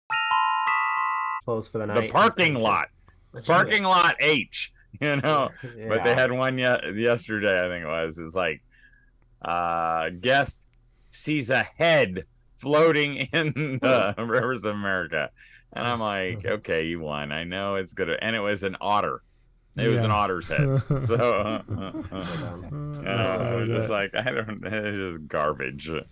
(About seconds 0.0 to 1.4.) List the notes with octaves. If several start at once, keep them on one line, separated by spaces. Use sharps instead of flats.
A5 E6 F6 A#6 D#7 F7
A5 B5 C6
C#6 D#6 B6 E7
C6